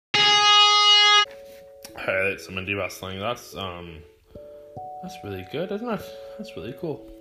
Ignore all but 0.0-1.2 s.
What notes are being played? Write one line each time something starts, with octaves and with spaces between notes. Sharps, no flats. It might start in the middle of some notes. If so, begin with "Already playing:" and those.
G#4